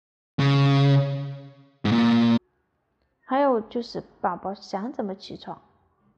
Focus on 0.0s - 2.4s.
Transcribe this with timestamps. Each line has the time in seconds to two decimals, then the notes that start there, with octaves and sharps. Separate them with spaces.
0.39 C#3
1.85 G#2
1.92 A#2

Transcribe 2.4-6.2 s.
还有就是宝宝想怎么起床。